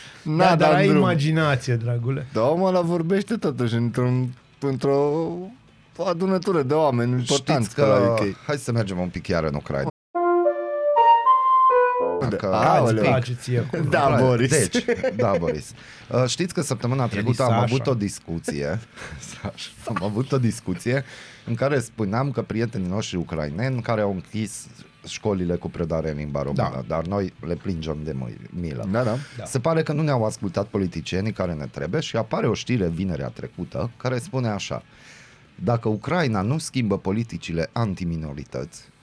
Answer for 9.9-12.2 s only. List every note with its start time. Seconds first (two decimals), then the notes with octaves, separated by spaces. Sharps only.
10.15 F4
10.44 D5
10.96 A#5
11.26 C6
11.70 B4
11.99 F2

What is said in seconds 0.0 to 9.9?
n-a dar ai drum. imaginație, dragule. Da, mă, la vorbește totuși într-un, într-o o adunătură de oameni importanți Știți pe la că... UK. Hai să mergem un pic chiar în Ucraina.